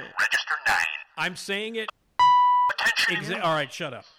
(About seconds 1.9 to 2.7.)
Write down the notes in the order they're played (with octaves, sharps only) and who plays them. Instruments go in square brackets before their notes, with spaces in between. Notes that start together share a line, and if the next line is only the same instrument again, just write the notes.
[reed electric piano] B5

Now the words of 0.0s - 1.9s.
And Register 9. I'm saying it.